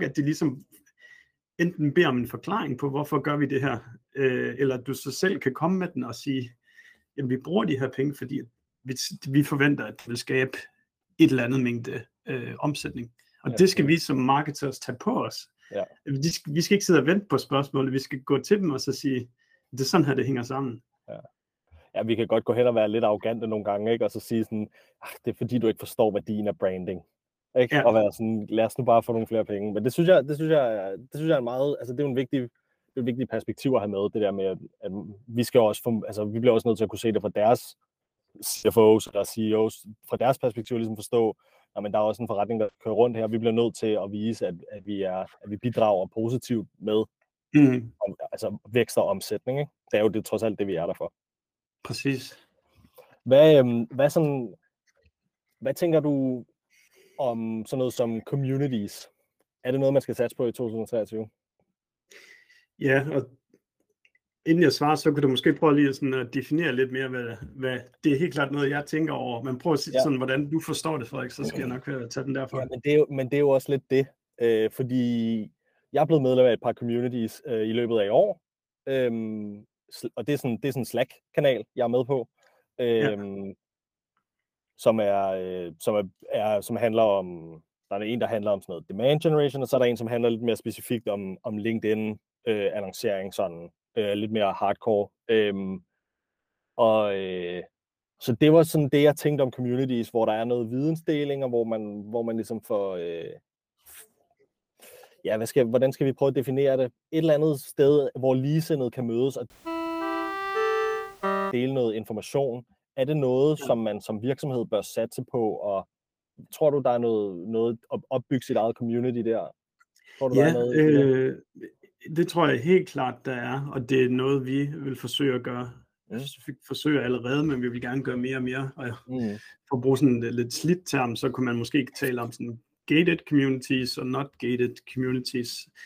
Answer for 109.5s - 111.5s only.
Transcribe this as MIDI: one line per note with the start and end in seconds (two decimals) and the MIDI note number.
109.66 110.31 64
110.02 111.11 67
110.55 111.03 69
111.23 111.49 55
111.23 111.46 75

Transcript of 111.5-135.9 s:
dele noget information. Er det noget, som man som virksomhed bør satse på, og tror du, der er noget, noget at opbygge sit eget community der? Tror du, ja, der er noget øh, det tror jeg helt klart, der er, og det er noget, vi vil forsøge at gøre. Ja. Vi forsøger allerede, men vi vil gerne gøre mere og mere. Og mm. for at bruge sådan en lidt slidt term, så kunne man måske ikke tale om sådan gated communities og not gated communities.